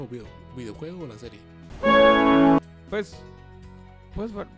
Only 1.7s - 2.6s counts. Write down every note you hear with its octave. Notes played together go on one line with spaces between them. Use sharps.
E3 A3 C#4 C#5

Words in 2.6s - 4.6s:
Pues, pues,